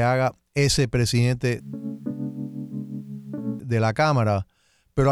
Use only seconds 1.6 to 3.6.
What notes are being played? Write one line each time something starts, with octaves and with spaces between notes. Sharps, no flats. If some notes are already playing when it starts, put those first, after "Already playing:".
Already playing: C#3 G#3
A3 C#4
C#3 G#3 B3 D4
C#3 G#3
D4
B2 G#3 A3 C#4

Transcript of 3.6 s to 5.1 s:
de la Cámara. Pero